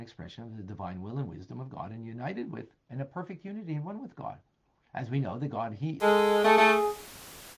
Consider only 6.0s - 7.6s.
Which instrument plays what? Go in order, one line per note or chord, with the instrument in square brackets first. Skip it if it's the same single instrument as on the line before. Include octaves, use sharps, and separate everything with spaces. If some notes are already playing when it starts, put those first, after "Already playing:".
Already playing: [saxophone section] G#3 [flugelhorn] A4
[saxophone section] A3 [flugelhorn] G#4
[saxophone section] A3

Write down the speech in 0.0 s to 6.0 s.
expression of the divine will and wisdom of God and united with, in a perfect unity and one with God. As we know, the God, He